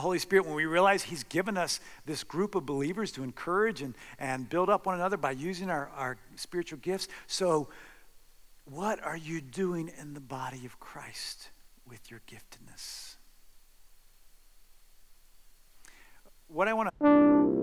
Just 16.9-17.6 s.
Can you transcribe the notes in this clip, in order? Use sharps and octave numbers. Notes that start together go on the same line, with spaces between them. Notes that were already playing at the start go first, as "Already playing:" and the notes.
C2 A#2 D4